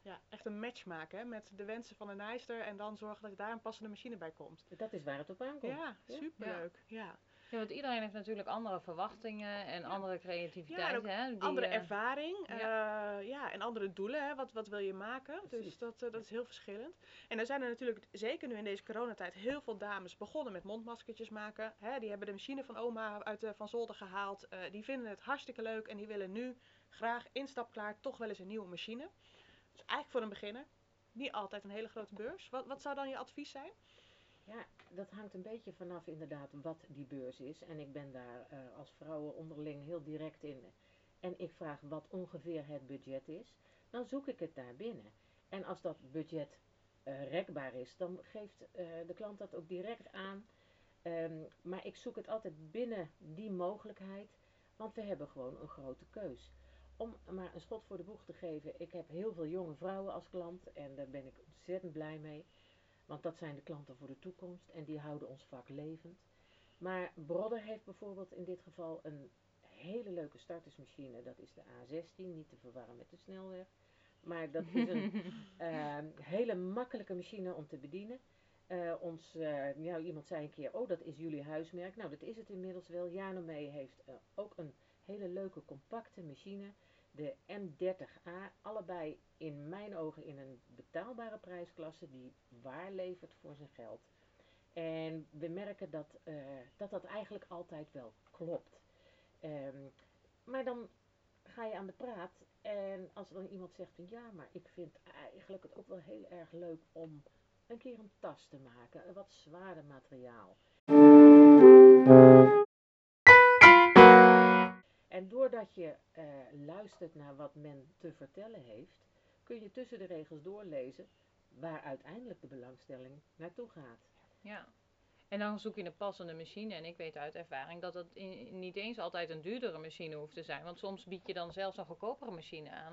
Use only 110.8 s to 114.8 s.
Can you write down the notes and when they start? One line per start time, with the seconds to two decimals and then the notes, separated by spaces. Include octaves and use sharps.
110.92 D4 A4
111.62 C4 G4
112.08 C3 G#4
113.27 B4 B6
113.61 F4 B5 F6 B6 C7 D7
113.96 F#3 A#3 F#4 B4